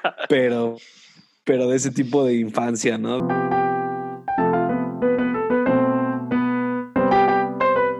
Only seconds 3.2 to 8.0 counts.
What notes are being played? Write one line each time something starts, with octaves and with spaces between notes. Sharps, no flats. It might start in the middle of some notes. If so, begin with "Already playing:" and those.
Already playing: C3 F3 B3
G4 G5
G4 G5
G5
C3 F3 A3 A4 A5
F4 F5
B3 B4
B3 B4
B3 B4
A4
B3 B4
B2 A3 C4 C5
B3 B4
C3 G3 B3 C4 C5
G4 G5
G4 G5
C5 C6
B4 B5